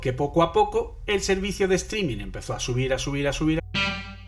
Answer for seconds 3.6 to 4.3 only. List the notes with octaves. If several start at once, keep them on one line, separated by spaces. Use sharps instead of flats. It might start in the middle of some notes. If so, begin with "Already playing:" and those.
Already playing: G#1 F#2
G3